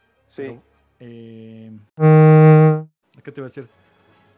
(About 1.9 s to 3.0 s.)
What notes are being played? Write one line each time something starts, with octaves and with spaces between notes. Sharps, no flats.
D#3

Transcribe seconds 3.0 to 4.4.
¿Qué te iba a decir?